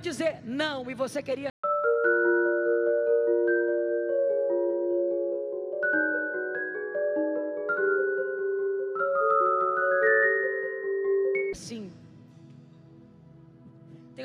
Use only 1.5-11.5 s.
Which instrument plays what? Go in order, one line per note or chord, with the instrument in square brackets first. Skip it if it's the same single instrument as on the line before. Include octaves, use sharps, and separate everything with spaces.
[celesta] D5 E6
A#4 F6
F4 F#6
F4
D5
A#4
D5
A#4
F4
F4 G6
D5
A#4
C#5
G#4
F4
F4
C#5
G#4
B4
F#4
D5
F#6
D#4 G6
B4
F#4
B4 G#6
G#4
D5
D#4
B4
G#4
F6
G4 F#6
C5
C5
G4
G4
C5
E6
C#5 F6
D#6
A4
E6
F#4
E6
F#4 E6
F#6
C#5
G#6
A4 A#6
A6
G4 A#6
C5
C5
G4
G4
C5
C#7